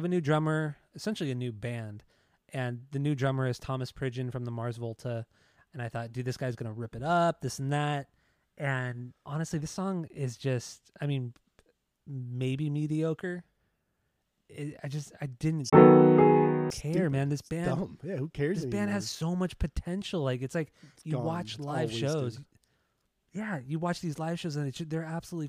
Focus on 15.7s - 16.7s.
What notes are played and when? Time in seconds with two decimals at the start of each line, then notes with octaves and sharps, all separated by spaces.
15.72 D#3 F#3 B3 A4
16.18 G#4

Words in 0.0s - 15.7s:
a new drummer, essentially a new band, and the new drummer is Thomas Pridgen from the Mars Volta. And I thought, dude, this guy's gonna rip it up, this and that. And honestly, this song is just, I mean, maybe mediocre. It, I just, I didn't